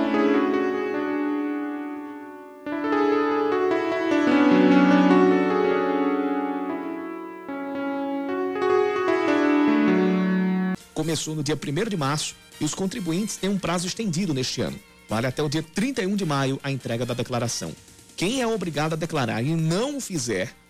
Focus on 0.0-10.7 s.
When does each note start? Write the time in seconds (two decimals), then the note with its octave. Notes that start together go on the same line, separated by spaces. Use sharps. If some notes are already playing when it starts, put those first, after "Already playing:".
Already playing: A3 C#4 D4 E4
0.14 G#4
0.34 F#4
0.54 F#4
0.74 G#4
0.94 D4
2.66 D4
2.72 E4
2.84 A4
2.92 G#4
3.12 A4
3.32 G#4
3.52 F#4
3.71 E4
3.92 E4
4.11 D4
4.27 B3
4.31 C#4
4.51 F#3
4.71 C#4
4.91 D4
5.11 F#4
5.31 A4
5.50 G#4
5.64 C#4
5.71 D4
6.70 E4
7.48 C#4
7.75 C#4
8.29 F#4
8.55 G#4
8.62 F#4
8.70 G#4
8.96 F#4
9.08 E4
9.28 D4
9.68 A3
9.88 F#3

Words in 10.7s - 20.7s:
começou no dia 1 de março e os contribuintes têm um prazo estendido neste ano. Vale até o dia 31 de maio a entrega da declaração. Quem é obrigado a declarar e não o fizer